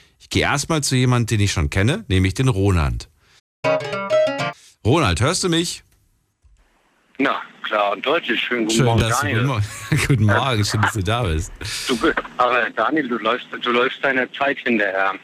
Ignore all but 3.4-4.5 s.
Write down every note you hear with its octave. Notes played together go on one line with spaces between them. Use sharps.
D#3 G3 C#4 B4
D3 G#4
G3
D#4 E5
C#4
D3 F3 A#3 D4